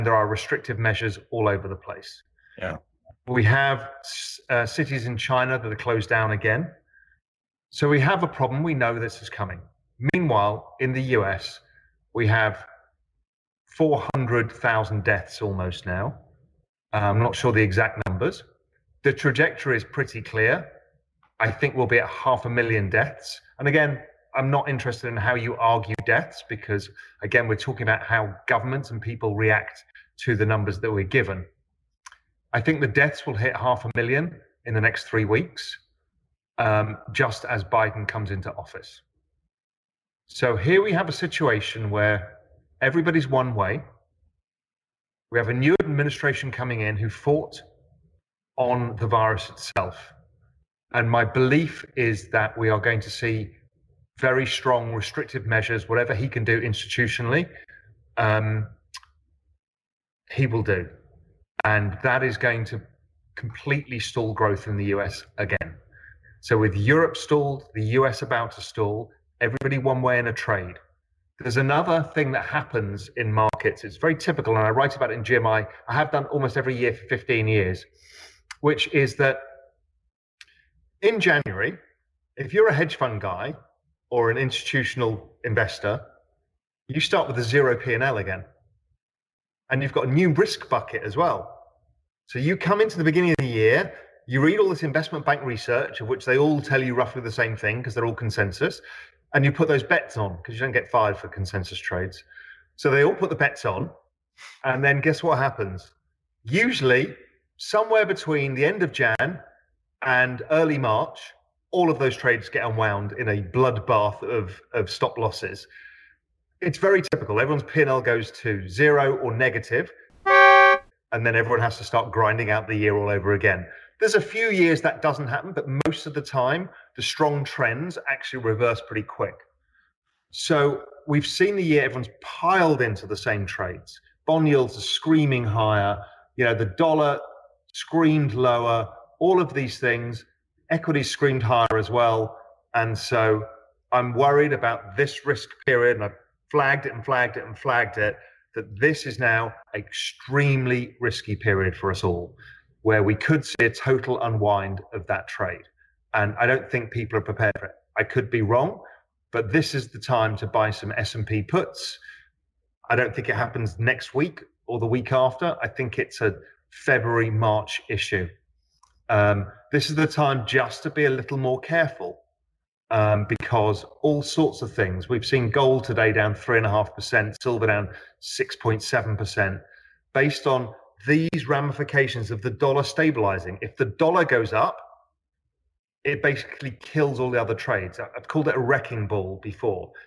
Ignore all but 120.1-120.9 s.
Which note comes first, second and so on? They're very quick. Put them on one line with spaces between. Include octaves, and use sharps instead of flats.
G4 C#5 G5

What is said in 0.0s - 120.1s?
there are restrictive measures all over the place. Yeah. We have uh, cities in China that are closed down again. So we have a problem. We know this is coming. Meanwhile, in the US, we have 400,000 deaths almost now. I'm not sure the exact numbers. The trajectory is pretty clear. I think we'll be at half a million deaths. And again, I'm not interested in how you argue deaths because, again, we're talking about how governments and people react to the numbers that we're given. I think the deaths will hit half a million in the next three weeks, um, just as Biden comes into office. So here we have a situation where everybody's one way. We have a new administration coming in who fought on the virus itself. And my belief is that we are going to see very strong restrictive measures, whatever he can do institutionally, um, he will do. And that is going to completely stall growth in the US again. So, with Europe stalled, the US about to stall, everybody one way in a trade. There's another thing that happens in markets. It's very typical, and I write about it in GMI. I have done almost every year for 15 years, which is that in January, if you're a hedge fund guy or an institutional investor, you start with a zero P&L again. And you've got a new risk bucket as well. So you come into the beginning of the year, you read all this investment bank research, of which they all tell you roughly the same thing because they're all consensus, and you put those bets on because you don't get fired for consensus trades. So they all put the bets on, and then guess what happens? Usually, somewhere between the end of Jan and early March, all of those trades get unwound in a bloodbath of, of stop losses. It's very typical. Everyone's P&L goes to zero or negative,